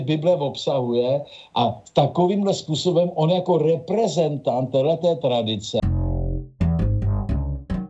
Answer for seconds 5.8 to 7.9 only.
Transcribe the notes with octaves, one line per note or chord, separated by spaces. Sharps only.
F1 D#4
E2
G#1 G#2
G1
C#2 D3
D#3 F#3